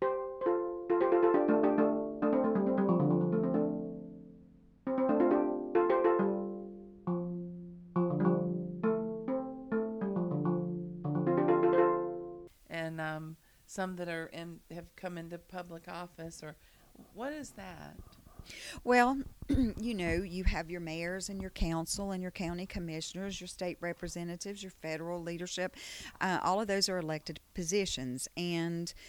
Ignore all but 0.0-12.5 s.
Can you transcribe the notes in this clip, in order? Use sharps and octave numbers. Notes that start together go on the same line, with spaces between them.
G4 C5
C5
F4 A4
F4 A4
G4 C5
F4 A4
F4 A4
D4 G4
A3 D4
D4 G4
A3 D4
A3 D4
C4
A3
G3
C4
G3
F3
D3
F3
F3
A3
C4
A3 D4
C4
C4
A3 D4
C4 F4
D4 G4
F4 A4
G4 C5
F4 A4
G3
F3
F3
D3
G3
F3
A3
C4
A3
G3
F3
D3
F3
D3
F3
C4 F4
D4 G4
F4 A4
F4 A4
C5
F4 A4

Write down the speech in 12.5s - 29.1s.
and um, some that are in have come into public office or what is that? Well, you know, you have your mayors and your council and your county commissioners, your state representatives, your federal leadership. Uh, all of those are elected positions, and